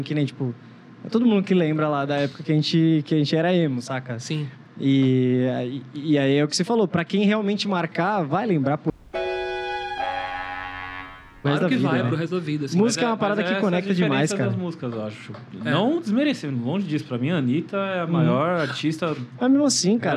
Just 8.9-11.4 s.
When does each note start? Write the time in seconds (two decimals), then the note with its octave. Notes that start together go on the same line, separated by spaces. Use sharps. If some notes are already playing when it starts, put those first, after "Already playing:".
9.14 F#4 B4 C#5 E5 G#5
9.98 F#2 C#5 E5 G5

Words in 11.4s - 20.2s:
claro resto que da vida. vai né? pro resto da vida. Assim. Música é uma Mas parada que essa conecta demais, cara. das músicas, eu acho. É. Não desmerecendo, longe disso. Pra mim, a Anitta é a maior artista Mas mesmo assim, cara...